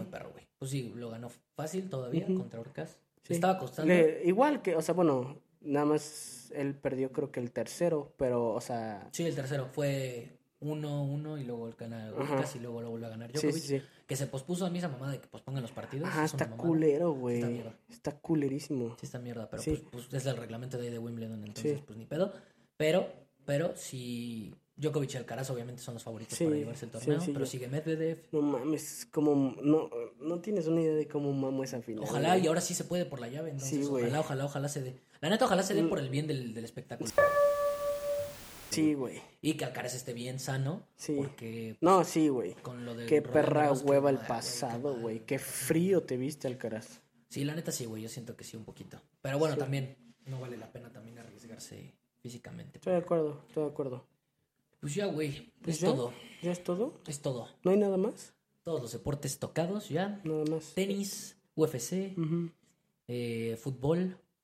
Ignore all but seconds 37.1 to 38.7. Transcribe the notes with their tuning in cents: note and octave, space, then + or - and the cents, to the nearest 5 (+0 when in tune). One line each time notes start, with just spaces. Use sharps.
D5 -30